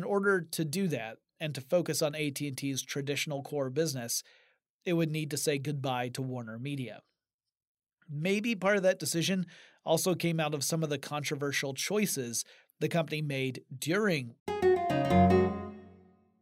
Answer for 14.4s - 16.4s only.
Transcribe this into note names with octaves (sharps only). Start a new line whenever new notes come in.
G#4
F#4
F4
C#3 D#4
D#4
F#2 F4
G#3 F#4